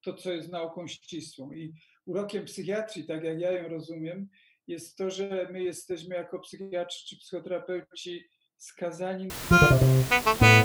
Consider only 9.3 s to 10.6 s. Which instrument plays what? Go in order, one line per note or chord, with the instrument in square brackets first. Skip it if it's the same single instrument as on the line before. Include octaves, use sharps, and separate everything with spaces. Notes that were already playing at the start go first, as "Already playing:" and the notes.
[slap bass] F3 [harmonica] F4
[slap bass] D3
C3
C3
[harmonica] B3
A3
[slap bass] A2 [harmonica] B3